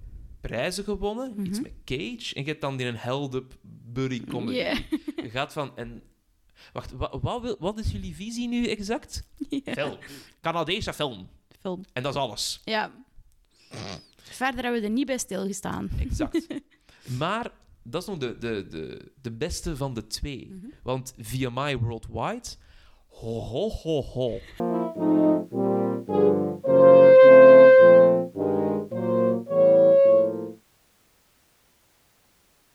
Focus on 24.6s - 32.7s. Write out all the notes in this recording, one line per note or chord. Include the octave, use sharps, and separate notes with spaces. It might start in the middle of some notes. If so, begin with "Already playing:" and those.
Already playing: F3 A#3
E4
G#2 F3 A3 C4 D#4
A#2 G3 C4
G2 D3 F3 G#4
F#2 C#3 F3 A#3 C5
C#3 F3 A3 C4
A#2 F3 A3 C4
G2 D#3 G#3
A#2 F#3 A#3 C5
A2 E3 G3 B3 C#5
A2 F3 A#3